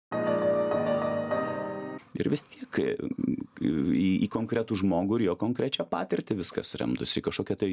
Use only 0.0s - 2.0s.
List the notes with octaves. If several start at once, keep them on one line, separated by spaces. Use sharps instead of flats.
A#2 F3 G#3 D#4 D#5
D5
D5
G#2 D#3 A#3 D#5
D5
D#5
C3 G3 C4 D#4 D#5